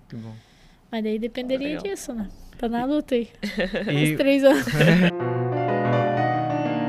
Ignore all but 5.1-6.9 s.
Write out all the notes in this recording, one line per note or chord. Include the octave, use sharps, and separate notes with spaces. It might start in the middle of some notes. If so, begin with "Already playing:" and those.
Already playing: F3
B2 F#4
B2
D4 F5
G#3 B4 D#5
B2
D5 F5
B2
D#3 D#5 F#5
D#3
D4
A#3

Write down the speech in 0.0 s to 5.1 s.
Que bom. Mas daí dependeria disso, né? Tá na luta aí. E... Uns três anos.